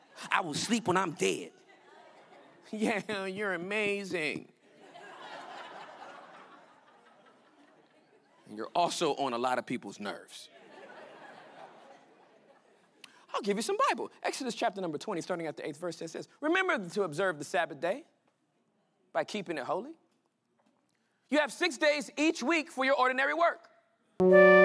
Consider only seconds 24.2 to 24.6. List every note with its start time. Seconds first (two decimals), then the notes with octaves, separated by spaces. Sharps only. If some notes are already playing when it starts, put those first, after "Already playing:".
Already playing: F#3
24.31 D5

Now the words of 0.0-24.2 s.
I will sleep when I'm dead. Yeah, you're amazing. And you're also on a lot of people's nerves. I'll give you some Bible. Exodus chapter number 20, starting at the eighth verse, it says, Remember to observe the Sabbath day by keeping it holy. You have six days each week for your ordinary work.